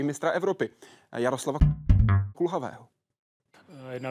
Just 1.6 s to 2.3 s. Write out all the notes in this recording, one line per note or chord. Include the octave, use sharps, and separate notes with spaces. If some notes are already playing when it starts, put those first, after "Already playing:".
D3
G2
A2
G2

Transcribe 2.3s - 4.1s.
Kulhavého. Jedna